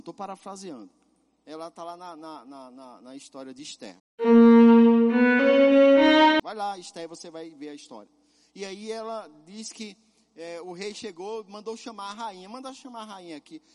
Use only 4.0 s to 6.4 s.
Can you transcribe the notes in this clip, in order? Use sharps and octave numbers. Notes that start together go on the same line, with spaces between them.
A#3
B3
C#4
C#4
D#4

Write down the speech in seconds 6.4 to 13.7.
Vai lá, Esther, você vai ver a história. E aí ela diz que é, o rei chegou, mandou chamar a rainha. Manda chamar a rainha aqui.